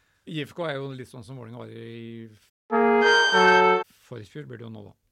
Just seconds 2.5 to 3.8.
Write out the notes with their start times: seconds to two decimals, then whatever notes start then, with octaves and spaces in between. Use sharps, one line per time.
2.72 A#3 G#4
3.04 A#4 G6
3.33 F#3 A4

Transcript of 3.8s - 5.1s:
forfjor, blir det jo nå, da.